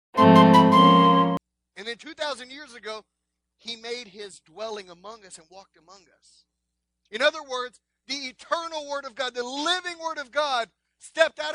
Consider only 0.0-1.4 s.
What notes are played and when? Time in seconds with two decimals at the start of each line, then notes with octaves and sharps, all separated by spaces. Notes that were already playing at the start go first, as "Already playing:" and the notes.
0.16 G#2 F3 A3 C4 C6
0.35 C6
0.54 B5
0.72 F3 A#3 C#4 C6